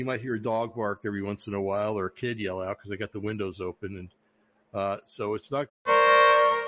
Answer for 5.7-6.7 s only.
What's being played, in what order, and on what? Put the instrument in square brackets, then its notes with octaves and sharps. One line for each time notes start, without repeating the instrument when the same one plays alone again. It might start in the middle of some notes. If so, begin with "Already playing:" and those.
[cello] A#4 [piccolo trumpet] C5 [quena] D5 [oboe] C#6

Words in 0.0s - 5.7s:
you might hear a dog bark every once in a while or a kid yell out because I got the windows open and uh, so it's not